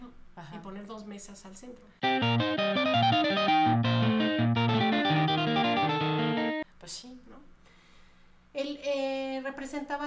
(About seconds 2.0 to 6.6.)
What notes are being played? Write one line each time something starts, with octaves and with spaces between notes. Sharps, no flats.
C4 G4
A#2 A#4
D#4 C5
G3 D#5
C4 D5
D#5
A#2 F5
G5
D#4 F5
D5
G3
D#5
D#4 G5
A#2
A#2 C5
A3
D#4
A#2
A#2 A#4
A4
A3
G4
D4 F4
G4
D#3
G4
D#3 G4
F4
A#3
G4
D4 F4
G4
D#3
A4
D#3
A#3
D#4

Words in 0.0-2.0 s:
no? Y poner dos mesas al centro.